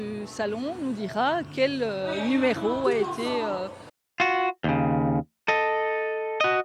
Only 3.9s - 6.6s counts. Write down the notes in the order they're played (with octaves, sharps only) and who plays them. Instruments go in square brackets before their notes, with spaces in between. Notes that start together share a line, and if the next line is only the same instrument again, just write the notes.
[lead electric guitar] F4 F#4
D#2 C#3
A4 D#5
F#4 D#5